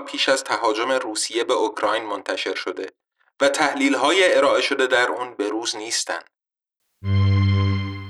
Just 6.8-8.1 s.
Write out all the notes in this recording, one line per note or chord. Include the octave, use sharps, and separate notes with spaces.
G2 C6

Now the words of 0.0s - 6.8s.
پیش از تهاجم روسیه به اوکراین منتشر شده و تحلیل های ارائه شده در اون به روز نیستند.